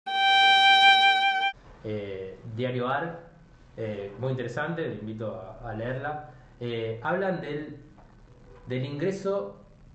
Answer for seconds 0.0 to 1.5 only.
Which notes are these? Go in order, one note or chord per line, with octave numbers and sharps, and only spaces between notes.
G5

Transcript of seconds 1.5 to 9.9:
eh, Diario AR, eh, muy interesante, le invito a, a leerla. Eh, hablan del, del ingreso,